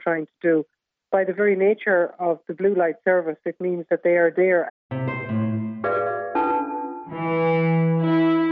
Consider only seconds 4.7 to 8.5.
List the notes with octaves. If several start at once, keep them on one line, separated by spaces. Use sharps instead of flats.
C3
C5
A2
F#4 G#4 B4 D5 E5 F5
C#4 D4 F4 A4 B4 A5
E3
E4